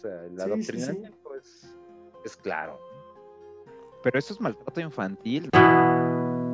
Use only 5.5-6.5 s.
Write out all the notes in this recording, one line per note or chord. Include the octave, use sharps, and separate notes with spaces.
B2 E3 B3